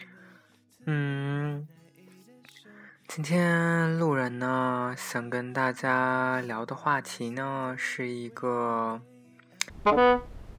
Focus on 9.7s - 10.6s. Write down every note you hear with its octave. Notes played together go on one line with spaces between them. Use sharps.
G#3
D3
B3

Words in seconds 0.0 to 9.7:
嗯，今天路人呢想跟大家聊的话题呢是一个。